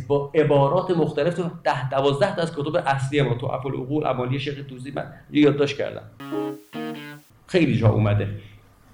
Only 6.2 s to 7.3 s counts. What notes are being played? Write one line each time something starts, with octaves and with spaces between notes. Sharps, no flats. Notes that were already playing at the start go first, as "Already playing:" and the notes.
Already playing: C#3
D#4 G#4
D#3 A#3
D3